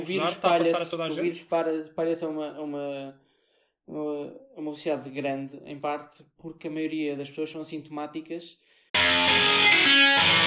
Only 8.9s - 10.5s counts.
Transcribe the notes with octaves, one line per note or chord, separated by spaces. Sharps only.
F2
F#2 G#4
E4 F#4
C#4
F#2 E3